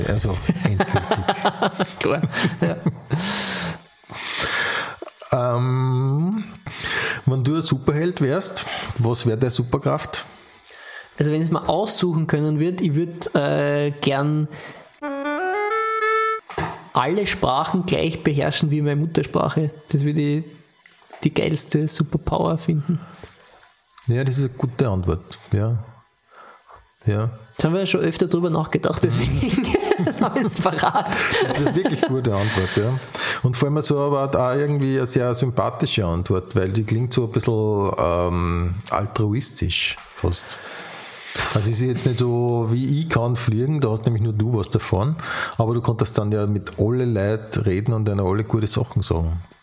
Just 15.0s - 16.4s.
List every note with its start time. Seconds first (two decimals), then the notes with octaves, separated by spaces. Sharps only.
15.03 D4
15.08 C#4
15.24 D4
15.39 F#4
15.54 G#4
15.70 A4
16.01 A4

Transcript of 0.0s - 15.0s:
mich also endgültig. klar. ja. Ähm, wenn du ein Superheld wärst, was wäre deine Superkraft? Also wenn ich es mal aussuchen können würde, ich würde äh, gern